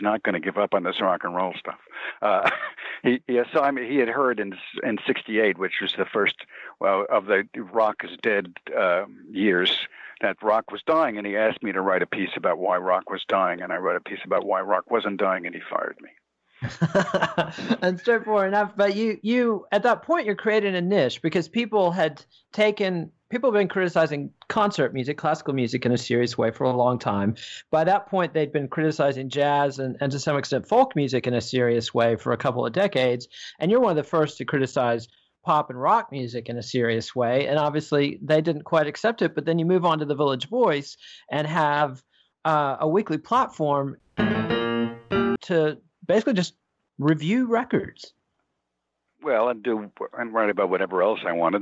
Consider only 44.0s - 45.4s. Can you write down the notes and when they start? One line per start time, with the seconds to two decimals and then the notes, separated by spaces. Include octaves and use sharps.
44.19 A2 E3 G3 G#3
44.31 G#3
44.35 A2 A3
44.50 A#2 A#3
45.12 A#2 G3